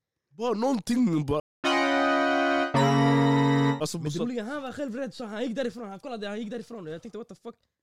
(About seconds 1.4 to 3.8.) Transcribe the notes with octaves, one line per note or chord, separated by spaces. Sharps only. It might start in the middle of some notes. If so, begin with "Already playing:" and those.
C#4 F4 D#5 F#5 G5 B5
C#3 A#3 A4 B5 A#6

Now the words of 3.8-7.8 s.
Alltså, Men det så, roliga, han var själv rädd så han gick därifrån, han kollade, han gick därifrån jag tänkte what the fuck